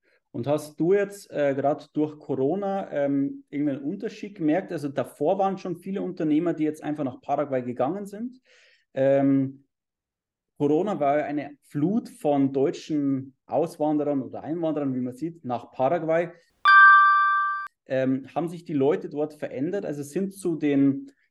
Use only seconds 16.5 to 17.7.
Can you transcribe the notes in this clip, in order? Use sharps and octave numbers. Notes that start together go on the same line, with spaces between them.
D6 G6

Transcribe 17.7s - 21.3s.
Ähm, haben sich die Leute dort verändert? Also sind zu den